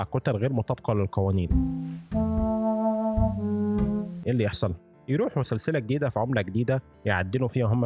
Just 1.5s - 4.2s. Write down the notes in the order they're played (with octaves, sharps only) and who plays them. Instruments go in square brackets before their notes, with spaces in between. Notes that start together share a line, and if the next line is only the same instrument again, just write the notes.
[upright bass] E3 C4
[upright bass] E2 [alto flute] A3
[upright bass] F4
G2
[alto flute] G#3
[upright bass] F3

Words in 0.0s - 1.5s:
كتل غير مطابقة للقوانين